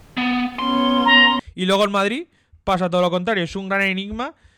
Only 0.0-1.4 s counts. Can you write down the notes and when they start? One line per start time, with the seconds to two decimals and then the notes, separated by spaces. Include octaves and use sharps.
0.17 B3
0.59 B3 C#4 C6
1.05 A#5